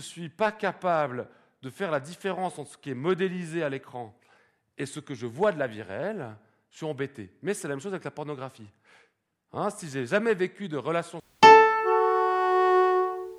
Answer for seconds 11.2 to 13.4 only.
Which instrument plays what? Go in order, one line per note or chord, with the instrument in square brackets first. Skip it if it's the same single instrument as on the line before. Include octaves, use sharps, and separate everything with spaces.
[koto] A4
[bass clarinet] F#4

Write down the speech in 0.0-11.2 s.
ne suis pas capable de faire la différence entre ce qui est modélisé à l'écran et ce que je vois de la vie réelle, je suis embêté. Mais c'est la même chose avec la pornographie. Hein, si j'ai jamais vécu de relations